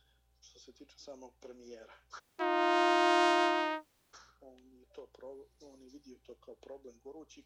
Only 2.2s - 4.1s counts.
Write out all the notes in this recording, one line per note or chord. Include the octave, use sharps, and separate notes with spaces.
D#4 F4